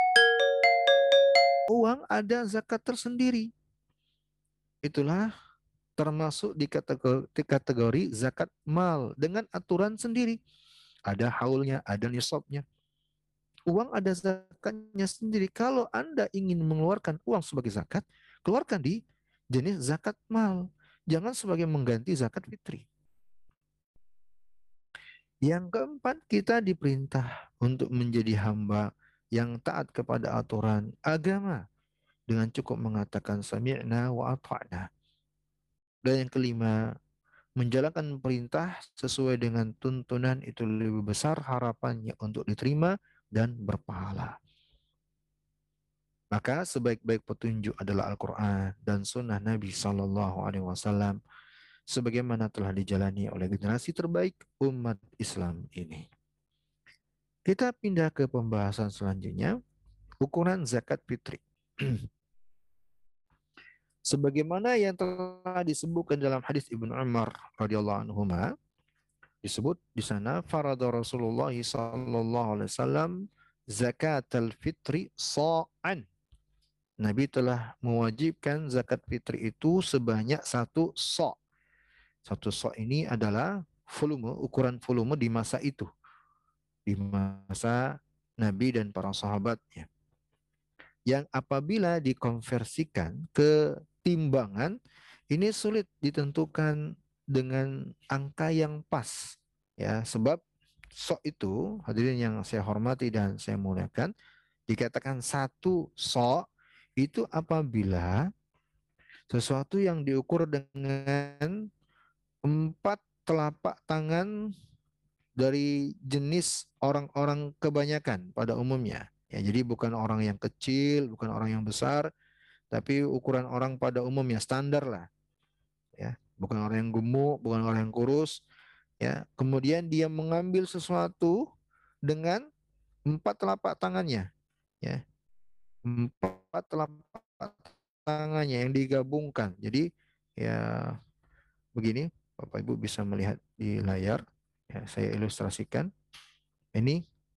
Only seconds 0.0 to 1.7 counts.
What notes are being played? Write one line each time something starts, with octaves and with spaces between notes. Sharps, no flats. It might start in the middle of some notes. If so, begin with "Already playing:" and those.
Already playing: F#5
A#4 G#6
C#5
F5
C#5
C#5
F5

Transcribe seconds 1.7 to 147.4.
uang ada zakat tersendiri. Itulah termasuk di kategori, di kategori zakat mal dengan aturan sendiri. Ada haulnya, ada nisabnya. Uang ada zakatnya sendiri. Kalau Anda ingin mengeluarkan uang sebagai zakat, keluarkan di jenis zakat mal. Jangan sebagai mengganti zakat fitri. Yang keempat, kita diperintah untuk menjadi hamba yang taat kepada aturan agama dengan cukup mengatakan sami'na wa ata'na. Dan yang kelima, menjalankan perintah sesuai dengan tuntunan itu lebih besar harapannya untuk diterima dan berpahala. Maka sebaik-baik petunjuk adalah Al-Quran dan Sunnah Nabi Sallallahu Alaihi Wasallam, sebagaimana telah dijalani oleh generasi terbaik umat Islam ini. Kita pindah ke pembahasan selanjutnya, ukuran zakat fitri. Sebagaimana yang telah disebutkan dalam hadis Ibnu Umar radhiyallahu anhu disebut di sana farada Rasulullah sallallahu alaihi wasallam zakat al-fitri sa'an Nabi telah mewajibkan zakat fitri itu sebanyak satu sok. Satu sok ini adalah volume, ukuran volume di masa itu. Di masa Nabi dan para sahabatnya. Yang apabila dikonversikan ke timbangan, ini sulit ditentukan dengan angka yang pas. Ya, sebab sok itu, hadirin yang saya hormati dan saya muliakan, dikatakan satu sok itu apabila sesuatu yang diukur dengan empat telapak tangan dari jenis orang-orang kebanyakan pada umumnya. Ya, jadi bukan orang yang kecil, bukan orang yang besar, tapi ukuran orang pada umumnya standar lah. Ya, bukan orang yang gemuk, bukan orang yang kurus. Ya, kemudian dia mengambil sesuatu dengan empat telapak tangannya. Ya, empat telapak tangannya yang digabungkan. Jadi ya begini, Bapak Ibu bisa melihat di layar. Ya, saya ilustrasikan. Ini